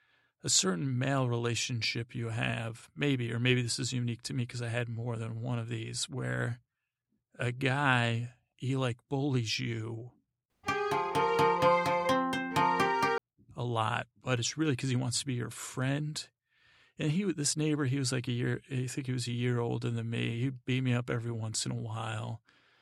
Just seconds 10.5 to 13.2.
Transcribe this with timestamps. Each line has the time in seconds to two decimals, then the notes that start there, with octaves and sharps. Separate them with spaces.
10.68 G4 G#4
10.91 F3
11.15 F3 A#4
11.39 F3
11.62 F3 C5
11.86 F3
12.09 C4
12.33 C5
12.56 F3 A#4
12.80 G4
13.02 G4